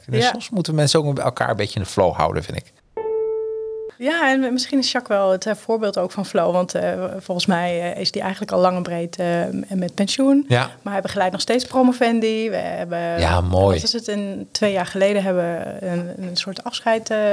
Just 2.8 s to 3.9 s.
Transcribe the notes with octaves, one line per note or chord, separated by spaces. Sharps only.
A4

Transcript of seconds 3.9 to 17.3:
Ja, en misschien is Jacques wel het eh, voorbeeld ook van flow. Want eh, volgens mij eh, is die eigenlijk al lang en breed eh, met pensioen. Ja. Maar hij begeleidt nog steeds promovendi. We hebben, Ja, mooi. Wat is het? Een, twee jaar geleden hebben we een, een soort afscheid